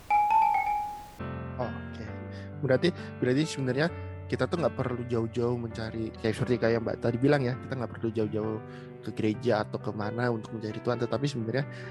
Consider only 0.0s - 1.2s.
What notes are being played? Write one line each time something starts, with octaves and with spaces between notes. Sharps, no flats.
G#5
A5
G#5
G5
G#5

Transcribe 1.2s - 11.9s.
Oh, Oke, berarti berarti sebenarnya kita tuh nggak perlu jauh-jauh mencari kayak seperti kayak Mbak tadi bilang ya, kita nggak perlu jauh-jauh ke gereja atau ke mana untuk mencari Tuhan, tetapi sebenarnya